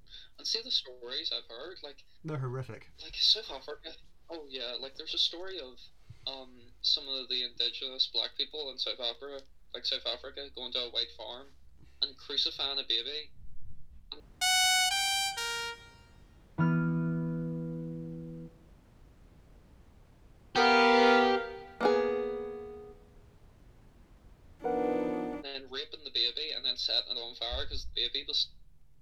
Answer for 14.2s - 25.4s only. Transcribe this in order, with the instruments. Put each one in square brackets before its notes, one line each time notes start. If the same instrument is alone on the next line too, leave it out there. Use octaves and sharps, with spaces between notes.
[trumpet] F#5
G5
A#4
[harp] E3 B3 F6
[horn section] B3 [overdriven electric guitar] G4 [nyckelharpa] A#4 F5
[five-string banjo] A#3 B3 G#4
[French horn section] F3 B3 [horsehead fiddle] D4 D#4 [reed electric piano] A#4 B4 F#5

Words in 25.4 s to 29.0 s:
then raping the baby and then setting it on fire because the baby was.